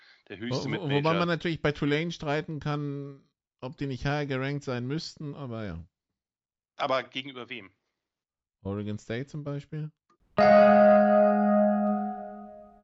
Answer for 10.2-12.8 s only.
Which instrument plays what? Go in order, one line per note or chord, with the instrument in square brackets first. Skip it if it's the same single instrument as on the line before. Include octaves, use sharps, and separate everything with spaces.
[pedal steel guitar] G#3 [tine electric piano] D#5 F5 F#5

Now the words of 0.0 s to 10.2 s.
der Wo, höchste mit wo, wobei man natürlich bei Tulane streiten kann, ob die nicht higher gerankt sein müssten, aber ja. Aber gegenüber wem? Oregon State zum Beispiel.